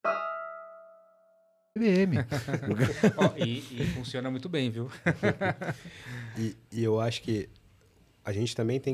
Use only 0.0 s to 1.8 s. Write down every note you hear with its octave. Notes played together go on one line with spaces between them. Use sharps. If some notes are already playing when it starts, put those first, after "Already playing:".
E5 D#6 F6